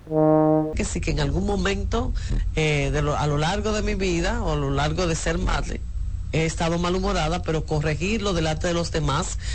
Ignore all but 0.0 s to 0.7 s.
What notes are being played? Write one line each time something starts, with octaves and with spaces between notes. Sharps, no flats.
D#3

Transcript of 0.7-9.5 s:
Que sí, que en algún momento eh, a lo largo de mi vida o a lo largo de ser madre, he estado malhumorada, pero corregirlo delante de los demás